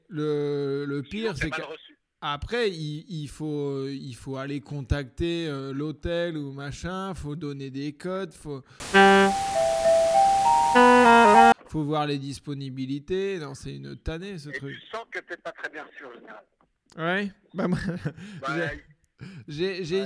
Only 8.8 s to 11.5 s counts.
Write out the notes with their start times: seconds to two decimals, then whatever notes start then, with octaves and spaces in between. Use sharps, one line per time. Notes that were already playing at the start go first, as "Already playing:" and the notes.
8.94 G3 G5
9.55 E5
9.85 E5
10.14 G5
10.45 A#5
10.75 B3 B5
11.05 A#3 A#5
11.25 G#3
11.35 A#3 G5